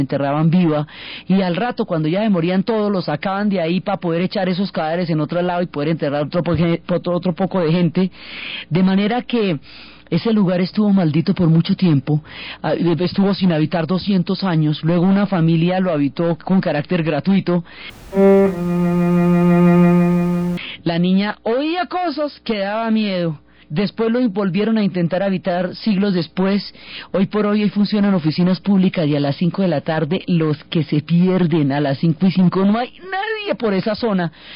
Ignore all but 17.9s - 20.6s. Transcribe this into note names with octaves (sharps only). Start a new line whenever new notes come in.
G3
F3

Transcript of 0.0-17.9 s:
enterraban viva, y al rato cuando ya morían todos, los sacaban de ahí para poder echar esos cadáveres en otro lado y poder enterrar otro, otro, otro poco de gente, de manera que ese lugar estuvo maldito por mucho tiempo, ah, estuvo sin habitar 200 años, luego una familia lo habitó con carácter gratuito,